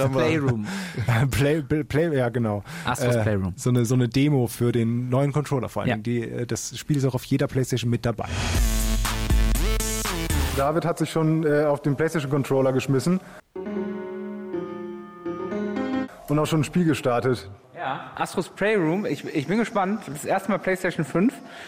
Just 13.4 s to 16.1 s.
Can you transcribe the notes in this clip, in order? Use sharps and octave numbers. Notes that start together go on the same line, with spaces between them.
F#3
G#3
F#3
F3
F3
F#3
G#3
C4
C4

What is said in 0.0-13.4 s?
Astros Playroom. Play, Play, Play, ja genau. Astros Playroom. So eine, so eine Demo für den neuen Controller vor allem. Ja. Die, äh, das Spiel ist auch auf jeder Playstation mit dabei. David hat sich schon äh, auf den Playstation Controller geschmissen